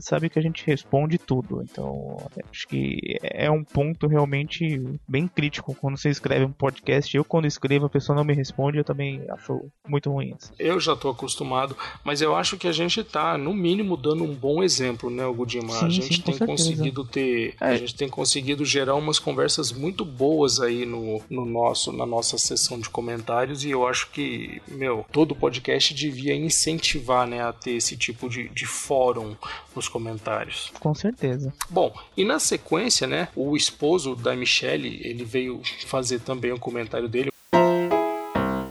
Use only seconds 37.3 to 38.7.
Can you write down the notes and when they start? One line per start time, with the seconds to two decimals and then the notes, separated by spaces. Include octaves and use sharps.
37.53 F3 C5 E5 A#5
37.91 E4 G#4
38.35 C2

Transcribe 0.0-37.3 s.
sabe que a gente responde tudo. Então, acho que é um ponto realmente bem crítico quando você escreve um podcast. Eu, quando escrevo, a pessoa não me responde, eu também acho muito ruim. Assim. Eu já tô acostumado, mas eu acho que a gente tá, no mínimo, dando um bom exemplo, né, Gudimar? Sim, a gente sim, tem certeza. conseguido ter. É. A gente tem conseguido gerar umas conversas muito boas aí no, no nosso na nossa sessão de comentários e eu acho que, meu, todo podcast devia incentivar, né, a ter esse tipo de, de fórum nos comentários. Com certeza. Bom, e na sequência, né, o esposo da Michelle, ele veio fazer também um comentário dele,